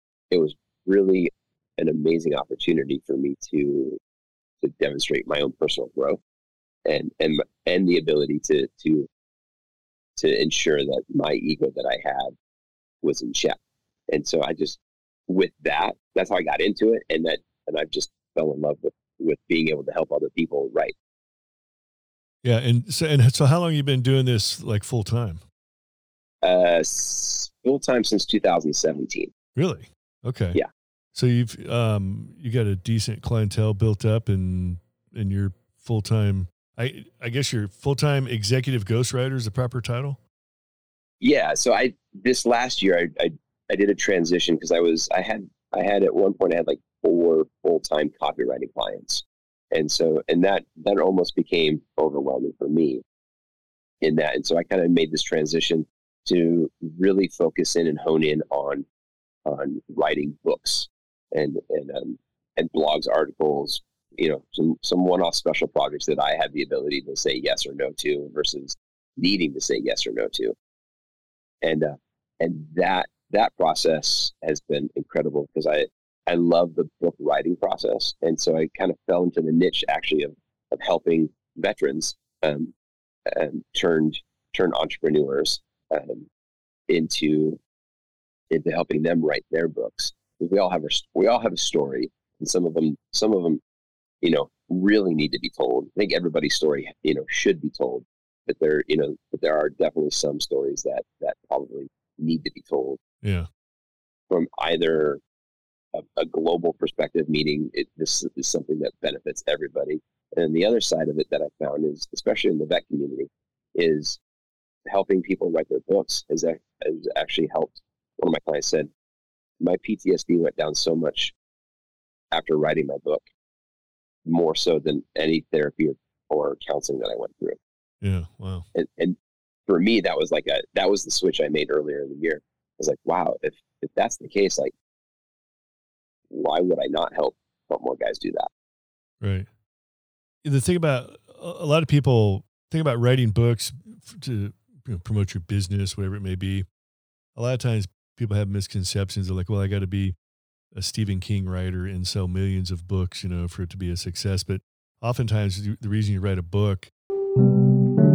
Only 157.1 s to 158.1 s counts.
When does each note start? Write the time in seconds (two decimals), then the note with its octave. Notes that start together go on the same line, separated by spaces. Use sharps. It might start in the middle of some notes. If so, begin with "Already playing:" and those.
Already playing: G4
157.36 C3 G3 B3
157.97 D3 F#3 A3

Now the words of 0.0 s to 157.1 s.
it was really an amazing opportunity for me to to demonstrate my own personal growth and and and the ability to to to ensure that my ego that I had was in check. And so I just with that, that's how I got into it and that and I just fell in love with with being able to help other people write. Yeah, and so and so how long you been doing this like full time? Uh full time since 2017. Really? Okay. Yeah. So you've um you got a decent clientele built up and and you're full time I I guess you're full time executive ghostwriter is the proper title? Yeah. So I this last year I I, I did a transition because I was I had I had at one point I had like four full time copywriting clients. And so and that that almost became overwhelming for me in that. And so I kind of made this transition to really focus in and hone in on on writing books and and um, and blogs, articles, you know, some some one-off special projects that I have the ability to say yes or no to versus needing to say yes or no to. And uh, and that that process has been incredible because I I love the book writing process, and so I kind of fell into the niche actually of of helping veterans um, um, turned turn entrepreneurs um, into into helping them write their books we all have a, we all have a story, and some of them some of them, you know, really need to be told. I think everybody's story, you know, should be told, but there, you know, but there are definitely some stories that that probably need to be told. Yeah, from either a, a global perspective, meaning it, this is something that benefits everybody, and the other side of it that I found is, especially in the vet community, is helping people write their books has, has actually helped. One of my clients said, my PTSD went down so much after writing my book, more so than any therapy or, or counseling that I went through. Yeah, wow. And, and for me, that was like a that was the switch I made earlier in the year. I was like, wow, if if that's the case, like, why would I not help help more guys do that? Right. The thing about a lot of people think about writing books to you know, promote your business, whatever it may be. A lot of times people have misconceptions. They're like, well, I got to be a Stephen King writer and sell millions of books, you know, for it to be a success. But oftentimes, the reason you write a book,